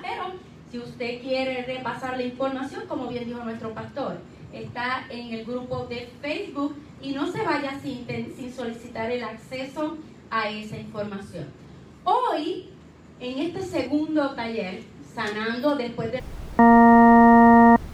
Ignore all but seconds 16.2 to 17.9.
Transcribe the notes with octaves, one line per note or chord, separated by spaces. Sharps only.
A#3